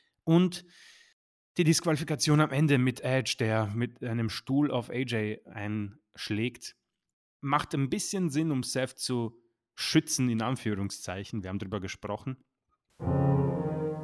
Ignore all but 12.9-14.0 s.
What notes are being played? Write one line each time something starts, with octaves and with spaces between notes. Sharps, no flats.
F2 C#3
D#3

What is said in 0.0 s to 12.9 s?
Und die Disqualifikation am Ende mit Edge, der mit einem Stuhl auf AJ einschlägt, macht ein bisschen Sinn, um Seth zu schützen, in Anführungszeichen. Wir haben darüber gesprochen.